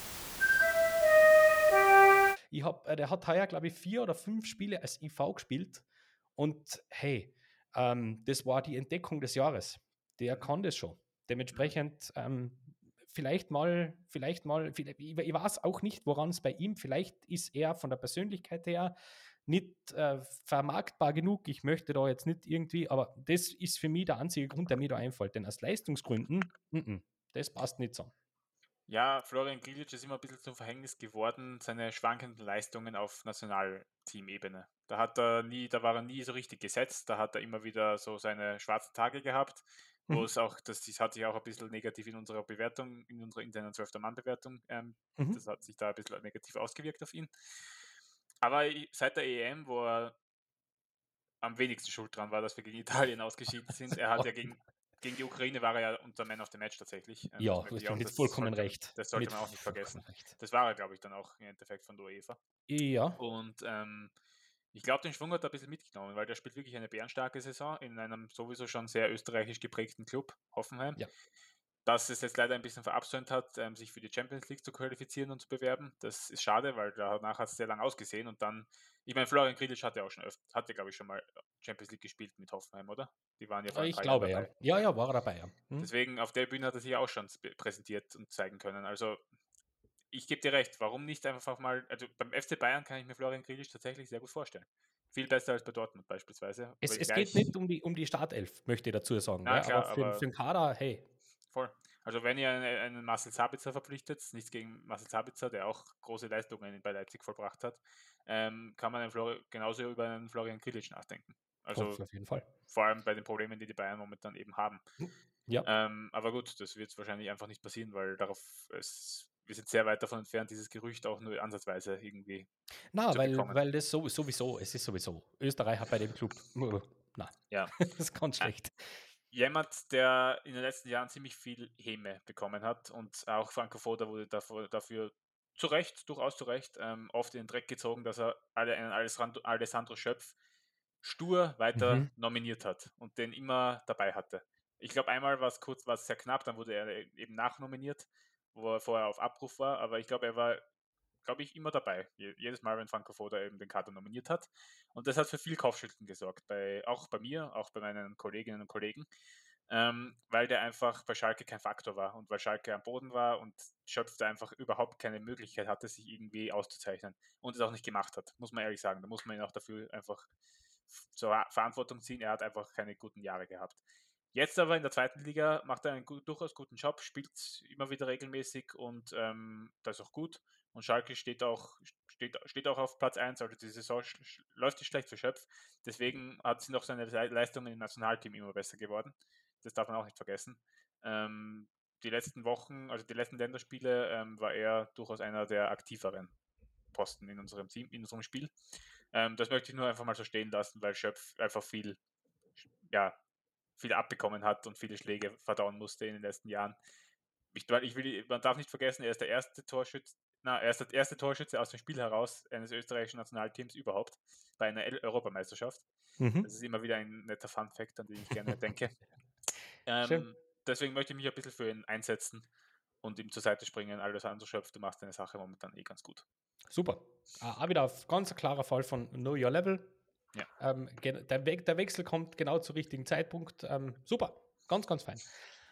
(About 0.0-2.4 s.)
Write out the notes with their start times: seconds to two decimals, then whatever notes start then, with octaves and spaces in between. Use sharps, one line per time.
0.42 G6
0.62 E5
1.01 D#5
1.72 G4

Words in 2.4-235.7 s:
Ich hab, äh, der hat heuer, glaube ich, vier oder fünf Spiele als IV gespielt und hey, ähm, das war die Entdeckung des Jahres. Der kann das schon. Dementsprechend ähm, vielleicht mal, vielleicht mal, ich weiß auch nicht, woran es bei ihm, vielleicht ist er von der Persönlichkeit her nicht äh, vermarktbar genug. Ich möchte da jetzt nicht irgendwie, aber das ist für mich der einzige Grund, der mir da einfällt. Denn aus Leistungsgründen, n -n, das passt nicht so. Ja, Florian Grilic ist immer ein bisschen zum Verhängnis geworden, seine schwankenden Leistungen auf Nationalteamebene. Da hat er nie, da war er nie so richtig gesetzt, da hat er immer wieder so seine schwarzen Tage gehabt wo mhm. es auch, das, das hat sich auch ein bisschen negativ in unserer Bewertung, in unserer internen 12. Mann-Bewertung, ähm, mhm. das hat sich da ein bisschen negativ ausgewirkt auf ihn. Aber seit der EM, wo er am wenigsten schuld dran war, dass wir gegen Italien ausgeschieden sind, er hat ja gegen, gegen die Ukraine war er ja unter Man of the Match tatsächlich. Ähm, ja, das mit vollkommen sollte, recht. Das sollte mit man auch nicht vergessen. Recht. Das war er, glaube ich, dann auch im Endeffekt von der UEFA. Ja. Und ähm, ich glaube, den Schwung hat er ein bisschen mitgenommen, weil der spielt wirklich eine bärenstarke Saison in einem sowieso schon sehr österreichisch geprägten Club, Hoffenheim. Ja. Dass es jetzt leider ein bisschen verabsäumt hat, ähm, sich für die Champions League zu qualifizieren und zu bewerben, das ist schade, weil danach hat es sehr lang ausgesehen und dann, ich meine, Florian Grilic hatte auch schon öfter, hatte glaube ich schon mal Champions League gespielt mit Hoffenheim, oder? Die waren ja vor Ich glaube, ja. Ja, ja, war er dabei, ja. Hm. Deswegen auf der Bühne hat er sich auch schon präsentiert und zeigen können. Also ich gebe dir recht, warum nicht einfach mal, also beim FC Bayern kann ich mir Florian Grilic tatsächlich sehr gut vorstellen. Viel besser als bei Dortmund beispielsweise. Es, es geht nicht um die, um die Startelf, möchte ich dazu sagen. Na, ja, klar, aber, für, aber für den Kader, hey. Voll. Also wenn ihr einen, einen Marcel Sabitzer verpflichtet, nichts gegen Marcel Sabitzer, der auch große Leistungen bei Leipzig vollbracht hat, ähm, kann man genauso über einen Florian Grilic nachdenken. Also auf jeden Fall. Vor allem bei den Problemen, die die Bayern momentan eben haben. Ja. Ähm, aber gut, das wird wahrscheinlich einfach nicht passieren, weil darauf es wir sind sehr weit davon entfernt, dieses Gerücht auch nur ansatzweise irgendwie. Na, weil, weil das sowieso, es ist sowieso. Österreich hat bei dem Club. Na, ja. das ist ganz schlecht. Jemand, der in den letzten Jahren ziemlich viel Häme bekommen hat und auch Franco Foda wurde dafür, dafür zu Recht, durchaus zu Recht, ähm, oft in den Dreck gezogen, dass er alle, einen Alessandro Schöpf stur weiter mhm. nominiert hat und den immer dabei hatte. Ich glaube, einmal war es kurz, war es sehr knapp, dann wurde er eben nachnominiert wo er vorher auf Abruf war, aber ich glaube, er war, glaube ich, immer dabei. Jedes Mal, wenn Franco Foda eben den Kader nominiert hat. Und das hat für viel Kaufschilden gesorgt, bei, auch bei mir, auch bei meinen Kolleginnen und Kollegen, ähm, weil der einfach bei Schalke kein Faktor war und weil Schalke am Boden war und Schöpfte einfach überhaupt keine Möglichkeit hatte, sich irgendwie auszuzeichnen und es auch nicht gemacht hat, muss man ehrlich sagen. Da muss man ihn auch dafür einfach zur Verantwortung ziehen. Er hat einfach keine guten Jahre gehabt. Jetzt aber in der zweiten Liga macht er einen gut, durchaus guten Job, spielt immer wieder regelmäßig und ähm, das ist auch gut. Und Schalke steht auch, steht, steht auch auf Platz 1, also die Saison läuft nicht schlecht für Schöpf. Deswegen hat sie noch seine Leistungen im Nationalteam immer besser geworden. Das darf man auch nicht vergessen. Ähm, die letzten Wochen, also die letzten Länderspiele, ähm, war er durchaus einer der aktiveren Posten in unserem Team, in unserem Spiel. Ähm, das möchte ich nur einfach mal so stehen lassen, weil Schöpf einfach viel ja, viel abbekommen hat und viele Schläge verdauen musste in den letzten Jahren. Ich, ich will, man darf nicht vergessen, er ist der erste Torschütze, na, er ist der erste Torschütze aus dem Spiel heraus eines österreichischen Nationalteams überhaupt bei einer Europameisterschaft. Mhm. Das ist immer wieder ein netter Fun-Fact, an den ich gerne denke. Ähm, deswegen möchte ich mich ein bisschen für ihn einsetzen und ihm zur Seite springen. Alessandro Schöpf, du machst deine Sache momentan eh ganz gut. Super. Ah, wieder ein ganz klarer Fall von Know Your Level. Ja. Ähm, der, We der, Wechsel kommt genau zum richtigen Zeitpunkt. Ähm, super, ganz, ganz fein.